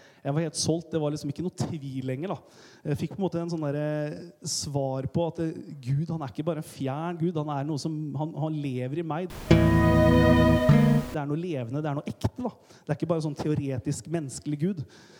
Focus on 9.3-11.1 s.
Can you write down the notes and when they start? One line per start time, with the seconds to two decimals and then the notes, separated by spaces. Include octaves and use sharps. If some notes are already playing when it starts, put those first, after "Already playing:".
9.51 D#2 A2 E3 B3 D#5
10.69 D3 G#3 A#3